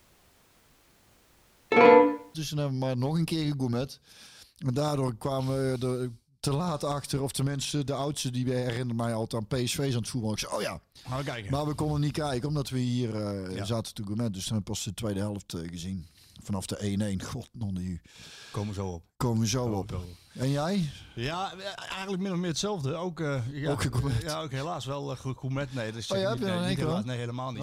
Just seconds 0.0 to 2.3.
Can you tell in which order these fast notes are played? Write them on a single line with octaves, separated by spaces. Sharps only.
A4 A#3 B4 D4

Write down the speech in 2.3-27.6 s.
Dus toen hebben we maar nog een keer gegourmet. En daardoor kwamen we er te laat achter. Of tenminste, de oudste die herinnerde mij altijd aan PSV's aan het voetbal. Ik zei, oh ja. Gaan we kijken. Maar we konden niet kijken, omdat we hier eh, Ja. zaten te gourmet. Dus dan hebben we pas de tweede helft eh, gezien. Vanaf de 1-1. God, non de u. Komen we zo op. Komen we zo op. En jij? Ja, eigenlijk min of meer hetzelfde. Ook, eh ja, Ook. Ja, ook helaas wel uh, gourmet. Nee, dat is Oh ja, niet, nee, niet helaas, nee, helemaal niet.